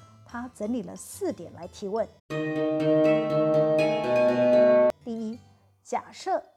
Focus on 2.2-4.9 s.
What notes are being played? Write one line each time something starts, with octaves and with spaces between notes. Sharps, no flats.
D#3 D#5
D#3
D#3
A3 E5
D#3
D#3
A3 G#5
B2
G#5
B2
A3